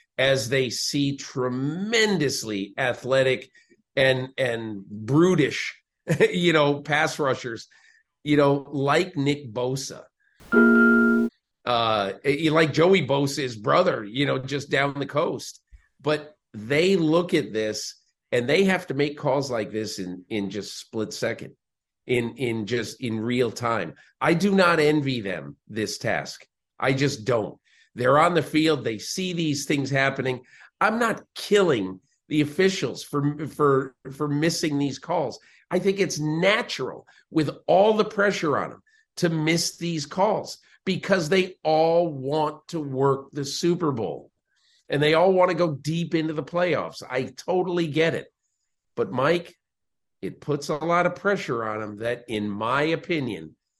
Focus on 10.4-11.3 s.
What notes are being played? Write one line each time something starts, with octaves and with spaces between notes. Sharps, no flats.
A#3 F4 G#4 F6
F6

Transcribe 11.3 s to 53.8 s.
uh, like Joey Bosa's brother, you know, just down the coast. But they look at this and they have to make calls like this in in just split second, in in just in real time. I do not envy them this task. I just don't. They're on the field. They see these things happening. I'm not killing the officials for for for missing these calls. I think it's natural with all the pressure on them to miss these calls because they all want to work the Super Bowl and they all want to go deep into the playoffs. I totally get it. But Mike, it puts a lot of pressure on them that in my opinion